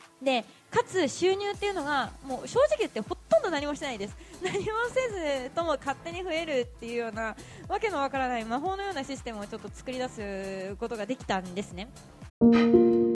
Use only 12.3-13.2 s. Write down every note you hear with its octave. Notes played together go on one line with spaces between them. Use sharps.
A#3
F4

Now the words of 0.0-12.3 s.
でかつ収入っていうのがもう正直言ってほとんど何もしてないです。何もせずとも勝手に増えるっていうようなわけのわからない魔法のようなシステムをちょっと作り出すことができたんですね。